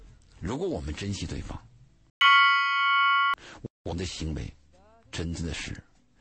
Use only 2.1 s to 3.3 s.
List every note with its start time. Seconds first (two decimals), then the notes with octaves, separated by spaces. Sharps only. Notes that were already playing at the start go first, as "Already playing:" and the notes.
2.21 C#6 F6 B6 C#7 F#7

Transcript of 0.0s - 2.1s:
如果我们珍惜对方，